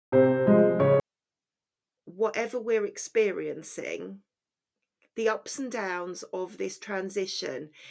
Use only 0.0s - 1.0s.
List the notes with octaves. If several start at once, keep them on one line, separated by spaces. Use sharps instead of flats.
C3 C5
F3 G#3
C#3 C#5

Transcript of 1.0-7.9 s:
whatever we're experiencing the ups and downs of this transition